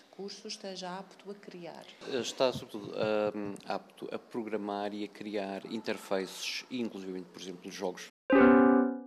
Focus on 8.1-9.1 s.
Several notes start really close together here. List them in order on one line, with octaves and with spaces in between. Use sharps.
C5 C#4 G4 B4 B3